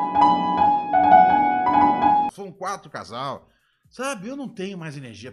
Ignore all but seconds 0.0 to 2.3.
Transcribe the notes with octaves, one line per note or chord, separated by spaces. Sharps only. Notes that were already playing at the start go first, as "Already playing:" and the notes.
Already playing: G#5 B5
G#5
B5
G#5
F#5
G#5
F#5
G#5
B5
G#5
B5
G#5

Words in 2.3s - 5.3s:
São quatro casal. Sabe, eu não tenho mais energia